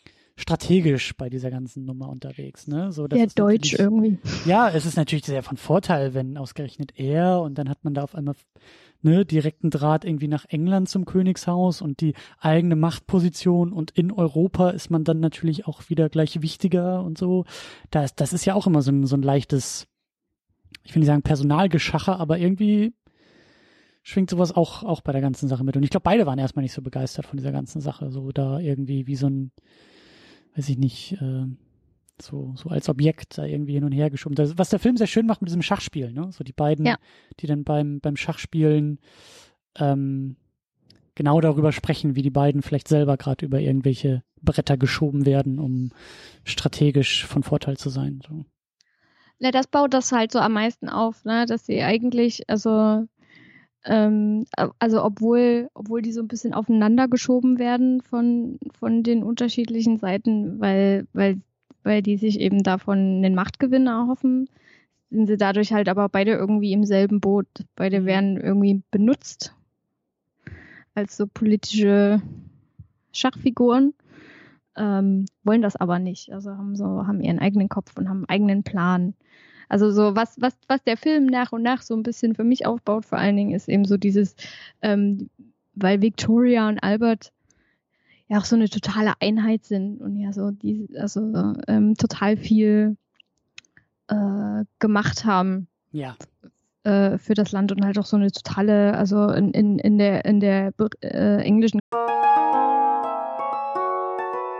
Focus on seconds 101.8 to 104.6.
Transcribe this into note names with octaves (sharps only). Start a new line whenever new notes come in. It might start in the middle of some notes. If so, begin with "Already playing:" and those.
A#3
G#5
G#5
D#4
C4
E5
C#5
E6
F#4
A5
B4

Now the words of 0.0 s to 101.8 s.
strategisch bei dieser ganzen Nummer unterwegs. Ne? So, das sehr deutsch irgendwie. Ja, es ist natürlich sehr von Vorteil, wenn ausgerechnet er und dann hat man da auf einmal ne, direkten Draht irgendwie nach England zum Königshaus und die eigene Machtposition und in Europa ist man dann natürlich auch wieder gleich wichtiger und so. Das, das ist ja auch immer so ein, so ein leichtes, ich will nicht sagen Personalgeschacher, aber irgendwie schwingt sowas auch, auch bei der ganzen Sache mit. Und ich glaube, beide waren erstmal nicht so begeistert von dieser ganzen Sache. So da irgendwie wie so ein, weiß ich nicht, äh, so, so als Objekt da irgendwie hin und her geschoben. Das, was der Film sehr schön macht mit diesem Schachspiel, ne? So die beiden, ja. die dann beim, beim Schachspielen ähm, genau darüber sprechen, wie die beiden vielleicht selber gerade über irgendwelche Bretter geschoben werden, um strategisch von Vorteil zu sein. So. Ja, das baut das halt so am meisten auf, ne? Dass sie eigentlich, also ähm, also obwohl, obwohl die so ein bisschen aufeinander geschoben werden von, von den unterschiedlichen Seiten, weil, weil, weil die sich eben davon den Machtgewinn erhoffen, sind sie dadurch halt aber beide irgendwie im selben Boot. Beide mhm. werden irgendwie benutzt als so politische Schachfiguren, ähm, wollen das aber nicht. Also haben so, haben ihren eigenen Kopf und haben einen eigenen Plan. Also so was, was, was der Film nach und nach so ein bisschen für mich aufbaut, vor allen Dingen, ist eben so dieses, ähm, weil Victoria und Albert ja auch so eine totale Einheit sind und ja so die, also ähm, total viel äh, gemacht haben. Ja. Äh, für das Land und halt auch so eine totale, also in, in, in der, in der äh, englischen